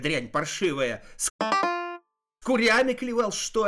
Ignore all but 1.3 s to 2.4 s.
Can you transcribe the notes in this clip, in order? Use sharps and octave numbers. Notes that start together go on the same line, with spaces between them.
A3
G4
F4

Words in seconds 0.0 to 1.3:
дрянь паршивая, с